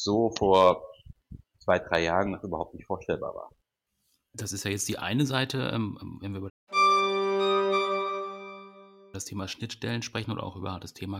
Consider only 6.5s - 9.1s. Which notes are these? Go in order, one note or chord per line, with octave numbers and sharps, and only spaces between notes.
G3 D6
D#6
D6